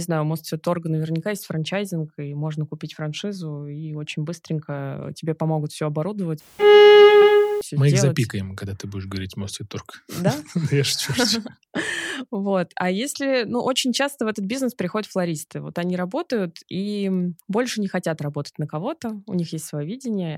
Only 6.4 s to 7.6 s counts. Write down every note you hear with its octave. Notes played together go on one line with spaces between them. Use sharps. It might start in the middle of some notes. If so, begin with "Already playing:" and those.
G#4